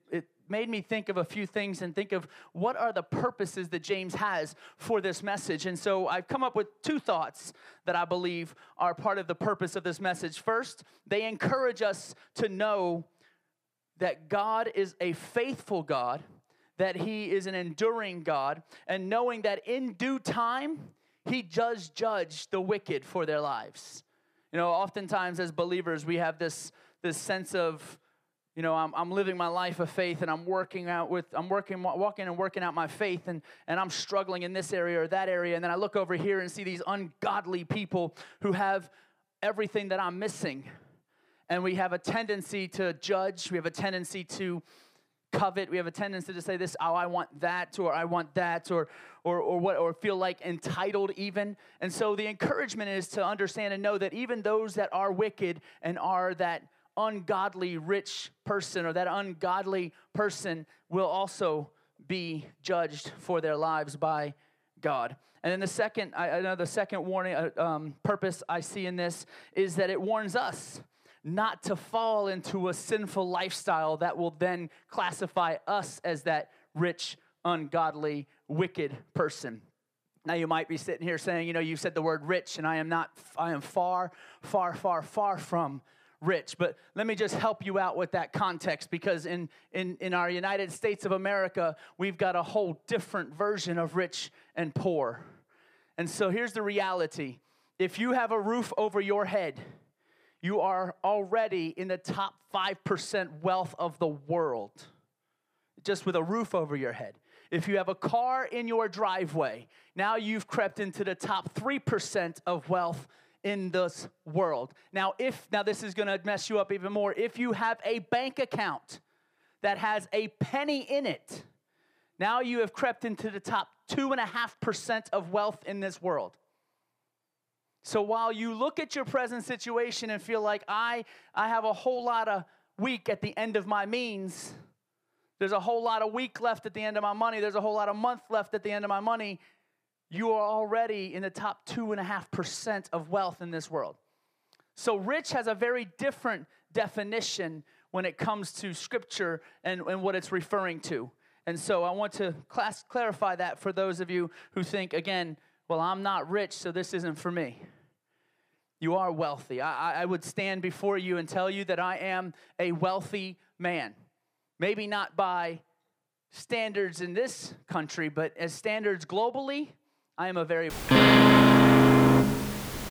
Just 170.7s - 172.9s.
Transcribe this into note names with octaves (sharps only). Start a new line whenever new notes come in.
C3 G#3